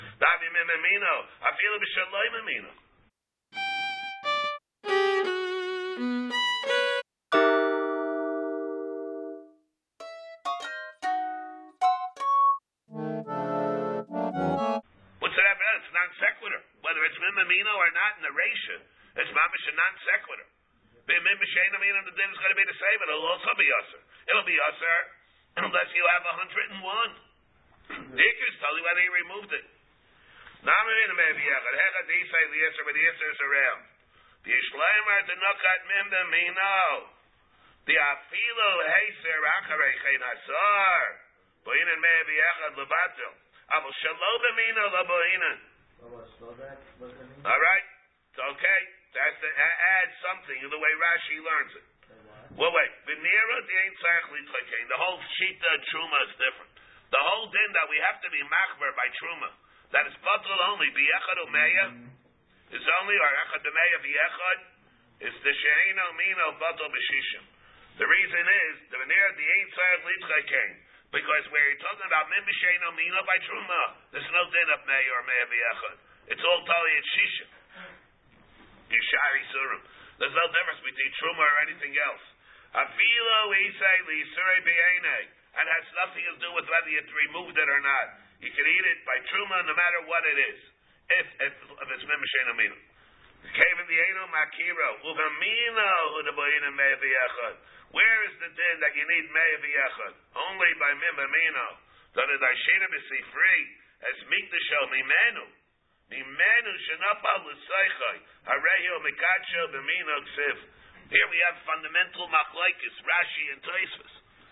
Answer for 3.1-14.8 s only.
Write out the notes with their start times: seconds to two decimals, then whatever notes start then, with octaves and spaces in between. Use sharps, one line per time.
3.54 G5
4.25 D5
4.84 G4 G#4
5.25 F#4
5.99 B3
6.32 B5
6.65 B4 C#5
7.32 D#4 G4 A#4 E5 D6 F#6
10.00 E5
10.45 F5 C#6 D#6
10.60 C5 D#5 F6
11.02 D#4 F#4
11.81 F#5 C6 E6
12.17 C#5 C#6
12.91 D#3 A3
13.26 C#3 F3 A3 D4 A4
14.10 F#3 A3 A#3 D4
14.33 E2 D#3 E3 F#3 C#4 F#5
14.56 A3 A#3 C#5 E5 G#5